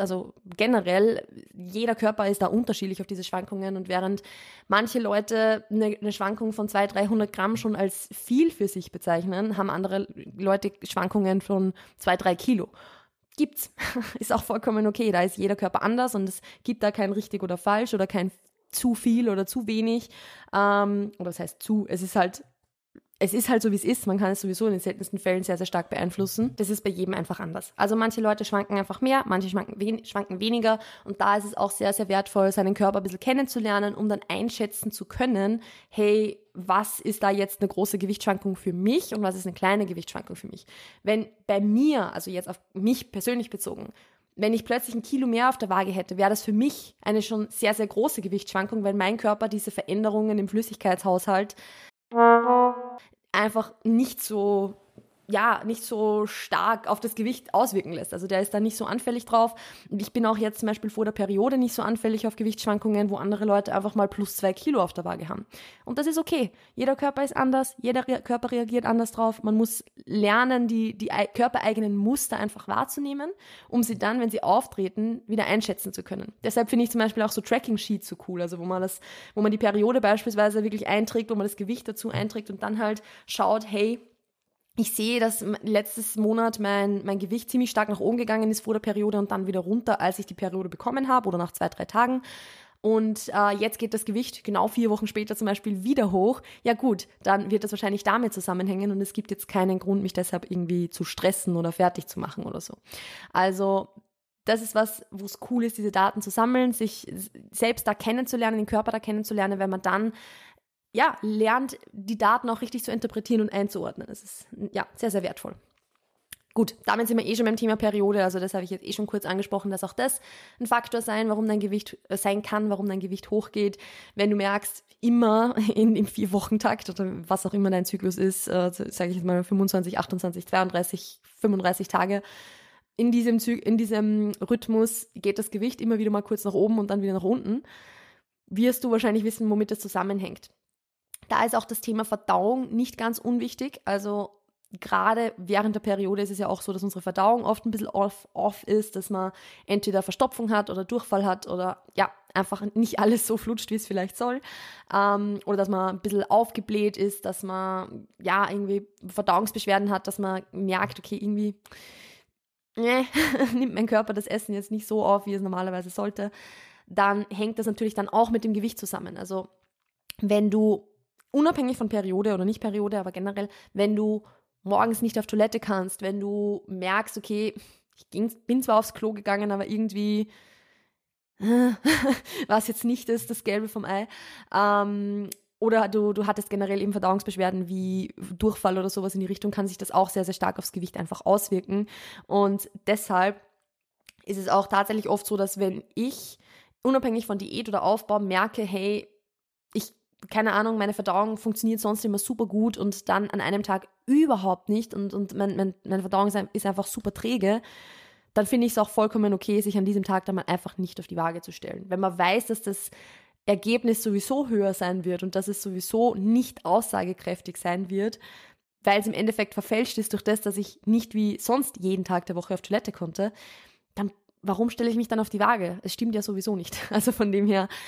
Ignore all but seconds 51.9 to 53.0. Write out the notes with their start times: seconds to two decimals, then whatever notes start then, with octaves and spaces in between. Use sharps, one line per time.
52.14 A#3
52.45 B3